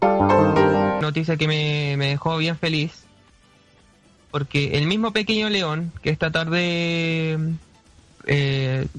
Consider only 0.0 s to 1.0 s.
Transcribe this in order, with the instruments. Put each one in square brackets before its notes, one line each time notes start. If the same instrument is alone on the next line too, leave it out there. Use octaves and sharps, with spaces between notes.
[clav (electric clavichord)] G3 [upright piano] F4 A4
[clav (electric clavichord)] G2
[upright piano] A4 C5
[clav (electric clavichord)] D#3
[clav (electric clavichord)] G2 [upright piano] G4 A#4
[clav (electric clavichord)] G3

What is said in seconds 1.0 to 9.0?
noticia que me, me dejó bien feliz, porque el mismo pequeño león que esta tarde eh,